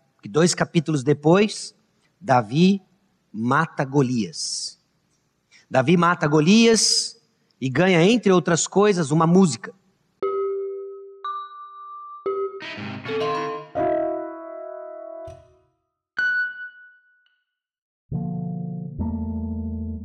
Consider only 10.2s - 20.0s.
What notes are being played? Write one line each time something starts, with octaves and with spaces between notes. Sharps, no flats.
G4
D6
G4
D#4 E4
G#2 C3
B2 C4 C#4 A4
D#3 D#5 F5 C6
E4 B5
E4 F#4 D#5 F5
F#6
B2 D3 F3 A#3
E2 G3 A3 A#3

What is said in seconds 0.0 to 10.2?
Que dois capítulos depois, Davi mata Golias. Davi mata Golias e ganha, entre outras coisas, uma música,